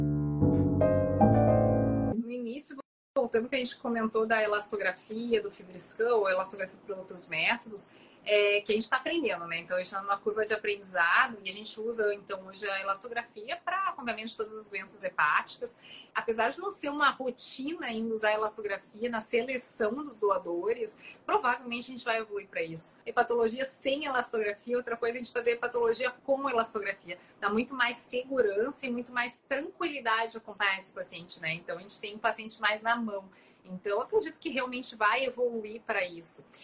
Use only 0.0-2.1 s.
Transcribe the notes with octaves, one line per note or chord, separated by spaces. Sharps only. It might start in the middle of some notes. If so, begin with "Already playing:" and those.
Already playing: D2 D3
G1 F#2 D3
C5 D#5
A1 A2 D#5 G5
D5 F#5
C5 D#5